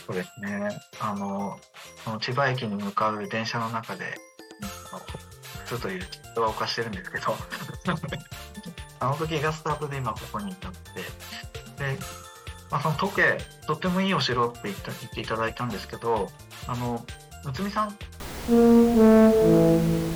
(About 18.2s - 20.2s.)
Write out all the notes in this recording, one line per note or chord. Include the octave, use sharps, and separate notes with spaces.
A#3
A3
E3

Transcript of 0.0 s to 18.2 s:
そうですね。あの、その千葉駅に向かう電車の中で、普通という人は犯してるんですけど、あの時がスタートで今ここに至って、で、まあ、その時計、とってもいいお城って言っていただいたんですけど、あの、むつみさん